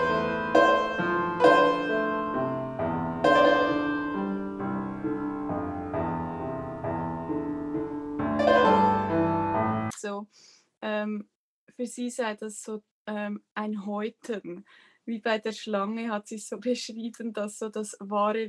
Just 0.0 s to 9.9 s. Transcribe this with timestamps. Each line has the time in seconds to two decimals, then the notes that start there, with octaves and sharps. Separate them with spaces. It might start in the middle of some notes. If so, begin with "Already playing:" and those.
Already playing: E2 B4 C5
0.09 A3
0.54 A3 C5
0.99 F3
1.40 B4
1.44 D3 C5
1.89 A3
2.34 C3
2.79 E2
3.24 D3 C5
3.35 D5
3.45 C5
3.69 D3
4.14 G3
4.59 C2
5.04 D3
5.49 F2
5.93 E2
6.40 C3
6.84 E2
7.29 D3
7.74 D3
8.19 D2
8.39 D5
8.47 C5
8.55 B4
8.63 G2 A4
9.10 E3
9.54 A2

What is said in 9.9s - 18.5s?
so. Ähm, für sie sei das so ähm, ein Häuten. Wie bei der Schlange hat sie so beschrieben, dass so das wahre